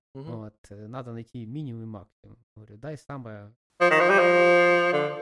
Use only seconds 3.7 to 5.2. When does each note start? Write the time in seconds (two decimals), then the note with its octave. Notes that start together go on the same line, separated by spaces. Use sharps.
3.81 F3
3.91 D#3
4.00 F3
4.10 G3
4.19 F3
4.93 D3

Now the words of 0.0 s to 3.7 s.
Угу. Вот, надо найти минимум и максимум. Говорю, дай самое